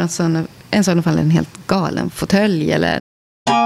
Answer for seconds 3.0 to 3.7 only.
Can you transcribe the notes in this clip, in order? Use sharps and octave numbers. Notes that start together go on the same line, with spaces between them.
G3 A#3 F5 G#5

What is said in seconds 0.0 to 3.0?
något sån, en sån fall en helt galen fåtölj eller